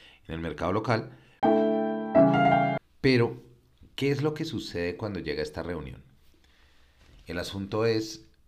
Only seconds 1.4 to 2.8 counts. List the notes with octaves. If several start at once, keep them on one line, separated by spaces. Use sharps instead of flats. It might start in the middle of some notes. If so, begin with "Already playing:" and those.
D3 A3 E4 G5
C#3 E3 G3 C#4 E5
F5
F5
G5